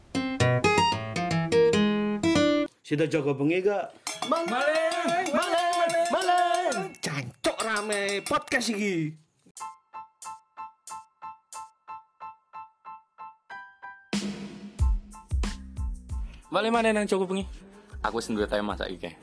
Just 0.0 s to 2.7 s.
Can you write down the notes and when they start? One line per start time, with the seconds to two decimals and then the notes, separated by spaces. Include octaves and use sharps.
0.15 C4
0.40 B2
0.64 G#4
0.78 A#5
0.92 A2
1.16 F3
1.31 E3
1.52 A#3
1.73 G#3
2.23 E4
2.35 D4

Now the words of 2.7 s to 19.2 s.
Sida jaga bengi gak? Maleng, maleng. Rame podcast iki. Balik mana nang cukup bengi? Aku sendiri tema saiki.